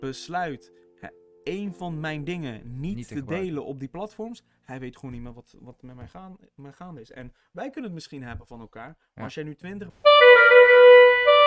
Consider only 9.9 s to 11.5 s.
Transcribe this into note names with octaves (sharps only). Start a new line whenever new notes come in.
D5
B4
A#4
B4
B4
D5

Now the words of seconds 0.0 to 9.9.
besluit een van mijn dingen niet, Niet te delen op die platforms, hij weet gewoon niet meer wat, wat met mij, gaan, gaande is. En wij kunnen het misschien hebben van elkaar, maar Ja. als jij nu 20